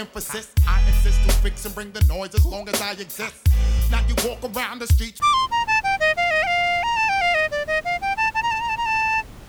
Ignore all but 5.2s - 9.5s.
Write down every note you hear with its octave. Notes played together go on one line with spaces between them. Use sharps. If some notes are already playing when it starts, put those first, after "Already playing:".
D6
C6
A#5
A5
G5
D#5
F5
D#5
G5
F5
A#5
A5
G5
F5
D#5
D5
D#5
F5
G5
A5
A5
A#5
A5
A#5
A5
A#5
A5